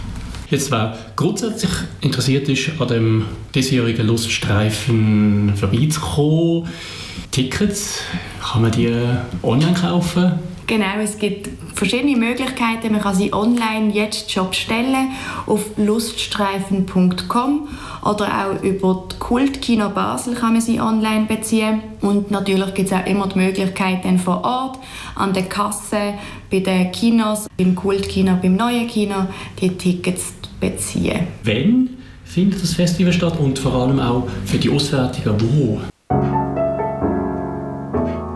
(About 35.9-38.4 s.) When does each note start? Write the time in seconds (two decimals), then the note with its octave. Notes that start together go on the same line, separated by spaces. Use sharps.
36.10 C#2 C#3 F#3 A3 F#5
36.33 A5
36.56 E5
36.79 A4
37.01 C#2 C#3 F#3 A3
37.93 E2 B2 A3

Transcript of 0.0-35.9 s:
Jetzt, wer grundsätzlich interessiert ist, an dem diesjährigen Luststreifen vorbeizukommen, Tickets, kann man die online kaufen? Genau, es gibt verschiedene Möglichkeiten. Man kann sie online jetzt schon bestellen auf luststreifen.com oder auch über die Kultkino Basel kann man sie online beziehen. Und natürlich gibt es auch immer die Möglichkeit, dann vor Ort an der Kasse, bei den Kinos, beim Kultkino, beim neuen Kino, die Tickets zu beziehen. Wenn findet das Festival statt und vor allem auch für die Auswärtigen wo?